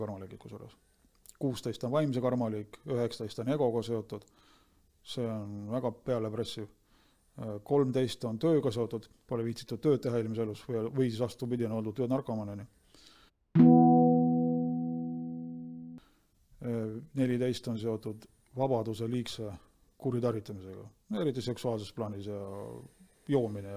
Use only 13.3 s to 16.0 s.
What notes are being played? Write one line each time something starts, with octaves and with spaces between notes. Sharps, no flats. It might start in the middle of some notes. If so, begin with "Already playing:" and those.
E3 B3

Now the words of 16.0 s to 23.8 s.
Äh, neliteist on seotud vabaduse liigse kuritarvitamisega, eriti seksuaalses plaanis ja joomine